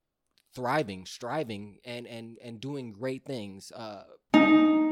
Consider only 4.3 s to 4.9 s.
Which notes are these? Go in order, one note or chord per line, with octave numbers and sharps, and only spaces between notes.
D#4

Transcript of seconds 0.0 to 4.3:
thriving, striving, and and and doing great things, uh,